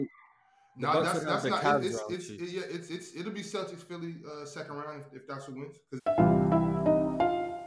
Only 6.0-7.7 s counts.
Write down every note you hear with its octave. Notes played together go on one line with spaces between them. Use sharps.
E5
C2 C3 E3 G3 F4 F5
E4 E5
D#4 D#5
F4 F5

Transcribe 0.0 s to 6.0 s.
The No, Bucks that's that's not. Cavs It, it's it's it, yeah. It's it's it'll be Celtics Philly uh, second round if, if that's who wins because